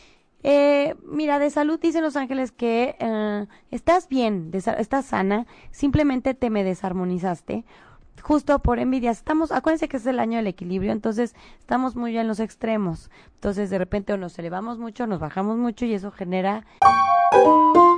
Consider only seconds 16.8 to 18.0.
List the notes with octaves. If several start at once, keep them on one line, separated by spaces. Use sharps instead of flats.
G5 C#6
F5
G4 B4 C5 G#5
D#4 B5
F4 C6